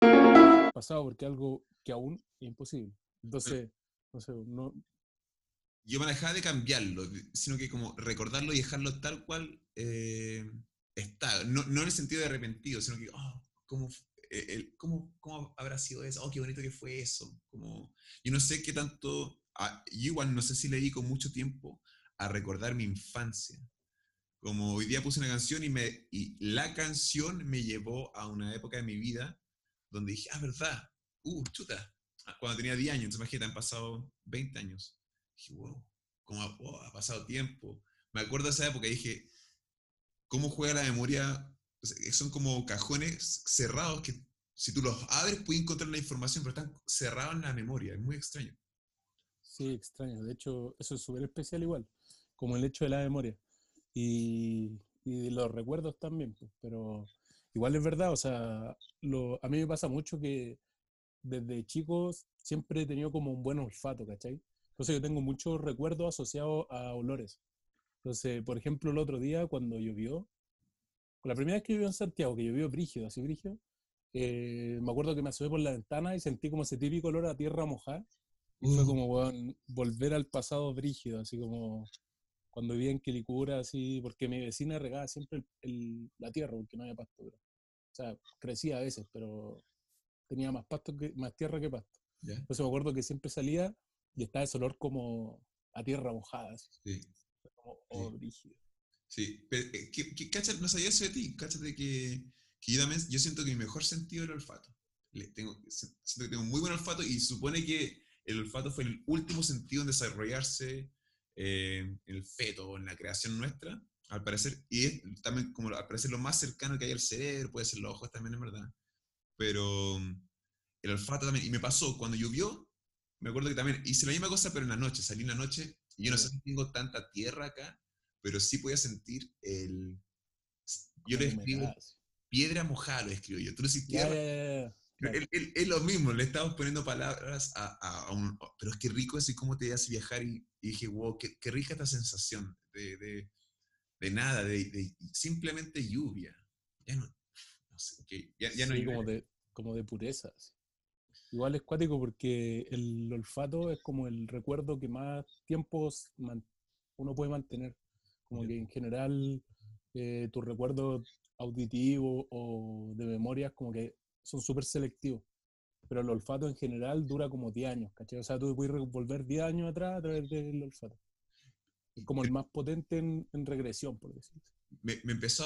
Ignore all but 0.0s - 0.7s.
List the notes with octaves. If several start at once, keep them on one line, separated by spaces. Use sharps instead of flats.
A#3
C#4
A#3
E4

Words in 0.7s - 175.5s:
pasado, porque es algo que aún es imposible. Entonces, no sé, no, Yo me dejaba de cambiarlo, sino que como recordarlo y dejarlo tal cual eh, está. No, no en el sentido de arrepentido, sino que, oh, ¿cómo, eh, el- cómo, cómo habrá sido eso? Oh, qué bonito que fue eso. Como, yo no sé qué tanto, ah, yo igual no sé si le dedico mucho tiempo a recordar mi infancia. Como hoy día puse una canción y, me, y la canción me llevó a una época de mi vida donde dije, ah, verdad, uh, chuta, Ah, cuando tenía 10 años, entonces imagínate, han pasado 20 años. Dije, wow, cómo ha, wow, ha pasado tiempo. Me acuerdo de esa época y dije, ¿cómo juega la memoria? O sea, que son como cajones cerrados que si tú los abres puedes encontrar la información, pero están cerrados en la memoria. Es muy extraño. sí, extraño. De hecho, eso es súper especial igual, como el hecho de la memoria. Y, y los recuerdos también, pues, pero igual es verdad, o sea, lo, a mí me pasa mucho que desde chicos siempre he tenido como un buen olfato, ¿cachai? Entonces yo tengo muchos recuerdos asociados a olores. Entonces, por ejemplo, el otro día cuando llovió, la primera vez que llovió en Santiago, que llovió brígido, así brígido, eh, me acuerdo que me asomé por la ventana y sentí como ese típico olor a tierra mojada. Y fue como, volver al pasado brígido, así como cuando vivía en Quilicura, así, porque mi vecina regaba siempre el- el- la tierra, porque no había pasto. pero- o sea, crecía a veces, pero tenía más pasto que, más tierra que pasto. ¿Ya? Entonces me acuerdo que siempre salía y estaba ese olor como a tierra mojada, así, Sí. como oh, Sí. brígido. Sí, pero, eh, que, que, cacha, no sabía eso de ti, cáchate que, que yo también, yo siento que mi mejor sentido es el olfato. Le tengo, siento que tengo muy buen olfato y supone que el olfato fue el último sentido en desarrollarse eh, en el feto en la creación nuestra, al parecer, y es también como al parecer lo más cercano que hay al cerebro, puede ser los ojos también, en verdad. Pero mm, el olfato también, y me pasó, cuando llovió, me acuerdo que también hice la misma cosa, pero en la noche, salí en la noche, y yo no sé si tengo tanta tierra acá, pero sí podía sentir el... Yo le escribo piedra mojada, lo escribo yo. Tú le Ya, tierra, es lo mismo, le estamos poniendo palabras a, a- a un... Pero es que rico así como te hace viajar y, y dije, wow, qué, qué rica esta sensación de, de, de nada, de, de simplemente lluvia. Ya no, no sé, que ya, ya no Sí, hay como como de pureza. así. Igual es cuático porque el olfato es como el recuerdo que más tiempos uno puede mantener. Como que en general eh, tus recuerdos auditivos o de memorias como que son súper selectivos. Pero el olfato en general dura como 10 años, ¿cachai? O sea, tú puedes volver 10 años atrás a través del olfato. Es como el más potente en, en regresión, por decirlo. me, me empezó